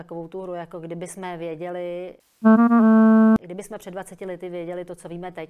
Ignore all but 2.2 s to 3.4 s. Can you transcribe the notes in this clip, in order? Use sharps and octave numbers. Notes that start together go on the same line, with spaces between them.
A3
A#3
A#3
A3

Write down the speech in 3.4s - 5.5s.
kdyby jsme před 20 lety věděli to, co víme teď,